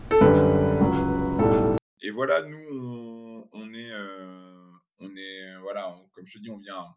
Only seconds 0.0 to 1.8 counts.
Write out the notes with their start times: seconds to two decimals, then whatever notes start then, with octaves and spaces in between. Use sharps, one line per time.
0.11 A4
0.21 F#2 D3 G3 B4
0.81 C#2 C#3 F#3
1.39 B1 A2 G3 A4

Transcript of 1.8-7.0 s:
Et voilà, nous, on, est, euh, on est, voilà, comme je te dis, on vient,